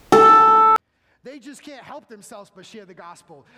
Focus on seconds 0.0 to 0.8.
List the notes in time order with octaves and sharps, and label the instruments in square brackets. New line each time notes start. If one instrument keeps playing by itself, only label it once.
[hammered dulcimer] A4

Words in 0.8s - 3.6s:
They just can't help themselves but share the gospel.